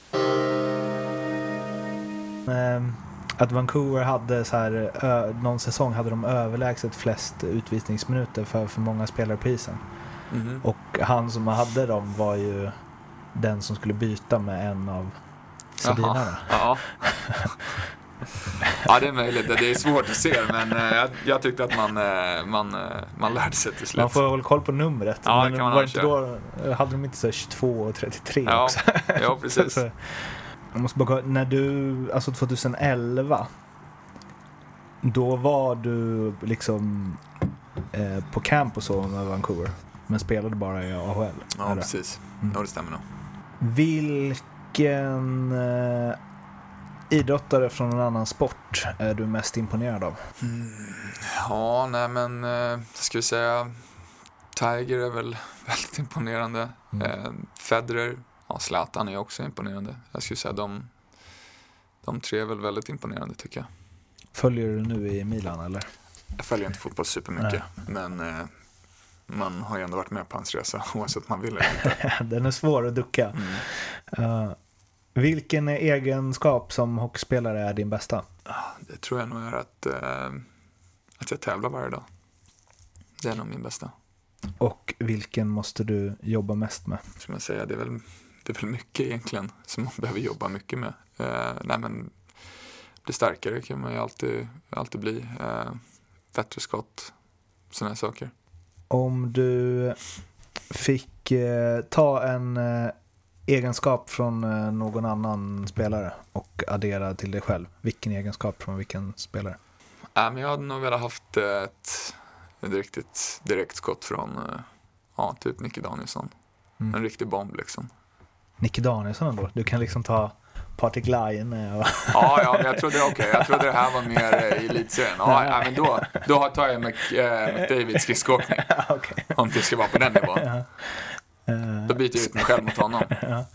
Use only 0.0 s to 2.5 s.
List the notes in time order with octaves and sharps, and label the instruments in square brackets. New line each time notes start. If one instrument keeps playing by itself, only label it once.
[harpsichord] C3 D#3 [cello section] G#3 D#4